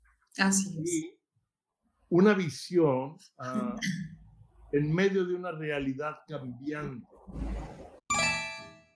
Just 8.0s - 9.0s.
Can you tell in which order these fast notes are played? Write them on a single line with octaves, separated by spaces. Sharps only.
D6 G#5 E5 A5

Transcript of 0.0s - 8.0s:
Así es. Y una visión uh, en medio de una realidad cambiante.